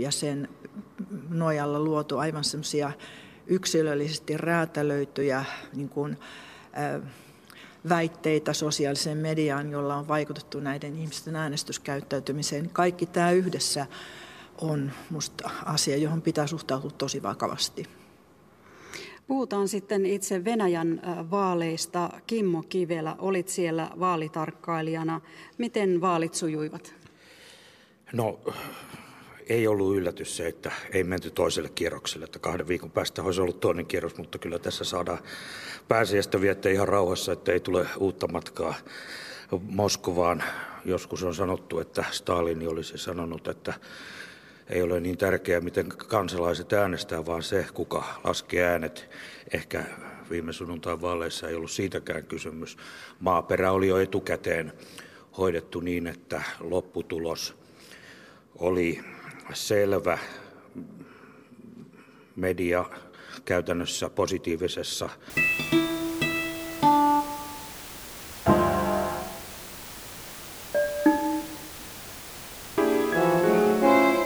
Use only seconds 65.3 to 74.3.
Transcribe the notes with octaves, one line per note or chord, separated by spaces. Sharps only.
E5
D6
E4
E5
D4
D2 G2 F3 D#4 C5 D#5
D5
D#4
A#3 D4 E4 G4 G#4
E3 F3 F#4 E5 G#6
F#3 A3 D#4 F#4 G#4
C#4 E4 F4 C5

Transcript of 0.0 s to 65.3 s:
ja sen nojalla luotu aivan semmoisia yksilöllisesti räätälöityjä niin kuin, äh, väitteitä sosiaaliseen mediaan, jolla on vaikutettu näiden ihmisten äänestyskäyttäytymiseen. Kaikki tämä yhdessä on musta asia, johon pitää suhtautua tosi vakavasti. Puhutaan sitten itse Venäjän vaaleista. Kimmo Kivelä, olit siellä vaalitarkkailijana. Miten vaalit sujuivat? No ei ollut yllätys se, että ei menty toiselle kierrokselle, että kahden viikon päästä olisi ollut toinen kierros, mutta kyllä tässä saadaan pääsiäistä viettää ihan rauhassa, että ei tule uutta matkaa Moskovaan. Joskus on sanottu, että Stalin olisi sanonut, että ei ole niin tärkeää, miten kansalaiset äänestää, vaan se, kuka laskee äänet. Ehkä viime sunnuntain vaaleissa ei ollut siitäkään kysymys. Maaperä oli jo etukäteen hoidettu niin, että lopputulos oli selvä. Media käytännössä positiivisessa